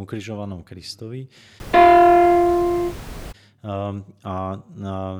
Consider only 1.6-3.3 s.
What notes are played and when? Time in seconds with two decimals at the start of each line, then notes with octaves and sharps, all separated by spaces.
1.74 F4 E5 F5